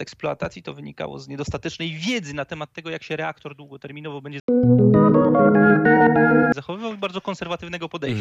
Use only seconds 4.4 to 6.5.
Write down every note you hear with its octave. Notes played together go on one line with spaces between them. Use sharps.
B3
B2
G#3
D#3 B4 D#5
B3
A#4 C#5
D#3
G#3 C#5 F5
D#3 F5 G#5
D#3
A#3 F#5 A#5
A#3
D#3 F5 G#5
B3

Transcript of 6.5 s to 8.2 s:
zachowywał i bardzo konserwatywnego podejścia.